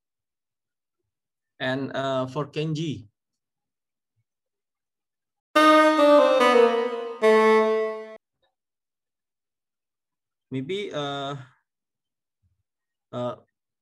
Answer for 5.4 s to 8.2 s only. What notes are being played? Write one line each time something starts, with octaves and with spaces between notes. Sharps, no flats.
D#4
D4
C4
B3
A#3
A3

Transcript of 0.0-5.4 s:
And uh, for Kenji,